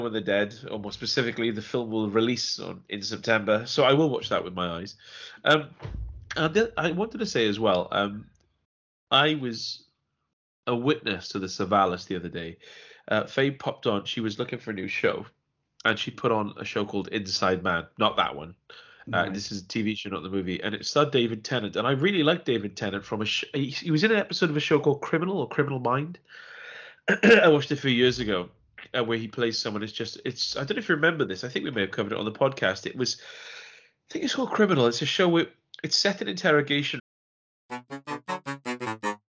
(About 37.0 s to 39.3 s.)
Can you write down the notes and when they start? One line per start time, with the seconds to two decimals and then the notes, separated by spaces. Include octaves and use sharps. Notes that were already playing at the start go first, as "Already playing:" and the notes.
37.70 B2
37.89 C#3
38.08 B2 D3
38.27 D3 F#3
38.46 C#3
38.65 B2
38.80 B2
38.85 A2
39.03 G#2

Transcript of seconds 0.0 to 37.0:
when they're dead, or more specifically, the film will release on in September. So I will watch that with my eyes. Um, and I wanted to say as well, um, I was a witness to the Savalas the other day. Uh, Faye popped on, she was looking for a new show, and she put on a show called Inside Man. Not that one. Uh, Nice. this is a TV show, not the movie, and it starred David Tennant, and I really like David Tennant from a. Sh- he, he was in an episode of a show called Criminal or Criminal Mind. I watched it a few years ago, uh, where he plays someone. It's just, it's. I don't know if you remember this. I think we may have covered it on the podcast. It was, I think it's called Criminal. It's a show where it's set in interrogation